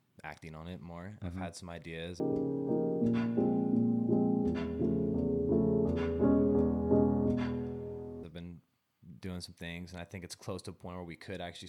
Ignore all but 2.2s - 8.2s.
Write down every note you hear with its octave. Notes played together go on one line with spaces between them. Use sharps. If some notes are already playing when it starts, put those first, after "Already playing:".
Already playing: C#3 F3 A#3 D#4 G4
C#3
F3 A#3 D#4 G4
A#2
F3 G#3 C4
A#2
F3 G#3 C4
E2
C#3 F3 A3
E2
C#3 F3 A3
E2
B2 G#3 C#4
E2
B2 G#3 C#4
B2